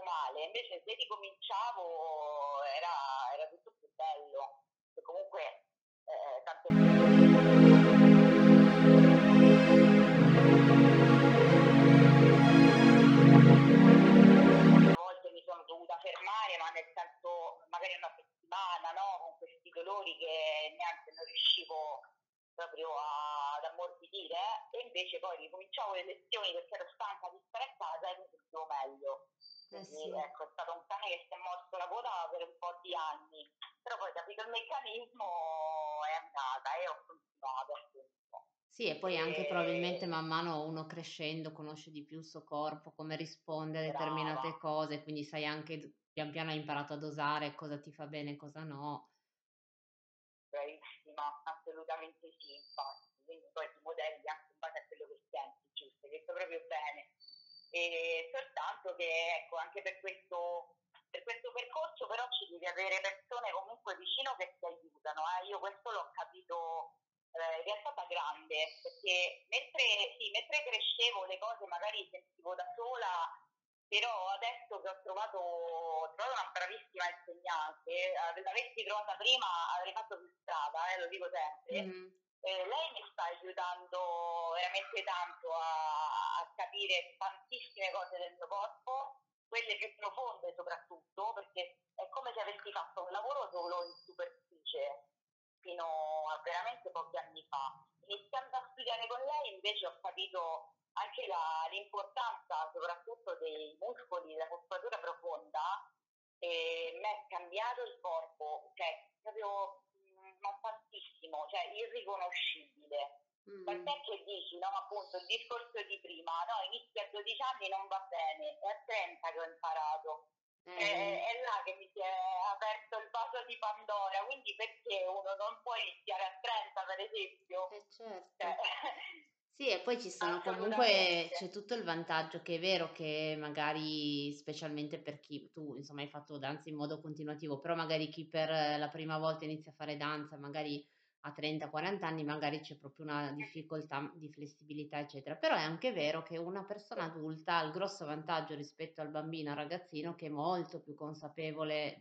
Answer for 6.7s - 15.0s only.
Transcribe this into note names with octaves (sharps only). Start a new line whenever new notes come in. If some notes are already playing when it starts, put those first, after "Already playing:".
Already playing: E3 G#3 C4
C5
A#4
C5
C5
C#5
C5
C#3 E3 A#3 C#4
A#4
C5
A#4
G#5
E3 G3 A#3 C#4
A#5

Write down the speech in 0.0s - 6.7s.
male, invece se ricominciavo era, era tutto più bello, e comunque eh, tante